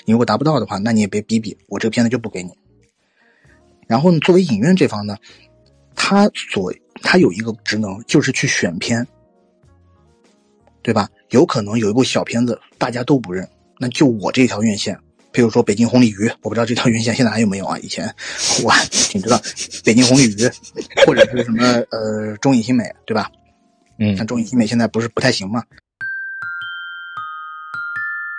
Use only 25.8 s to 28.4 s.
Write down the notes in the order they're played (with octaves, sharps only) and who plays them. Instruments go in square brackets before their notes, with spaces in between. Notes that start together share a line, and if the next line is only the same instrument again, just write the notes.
[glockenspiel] G6
F6
G7
D#6
F6
A6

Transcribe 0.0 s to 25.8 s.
你如果达不到的话，那你也别逼逼，我这个片子就不给你。然后呢，作为影院这方呢，他所他有一个职能就是去选片，对吧？有可能有一部小片子大家都不认，那就我这条院线，比如说《北京红鲤鱼》，我不知道这条院线现在还有没有啊？以前我挺知道《北京红鲤鱼》，或者是什么呃中影新美，对吧？嗯，像中影新美现在不是不太行嘛？